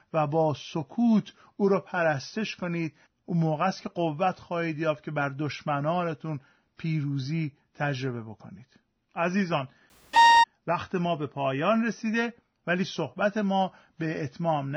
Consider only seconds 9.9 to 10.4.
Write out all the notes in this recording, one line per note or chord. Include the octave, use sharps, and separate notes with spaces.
A#5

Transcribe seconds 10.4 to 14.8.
وقت ما به پایان رسیده. ولی صحبت ما به اتمام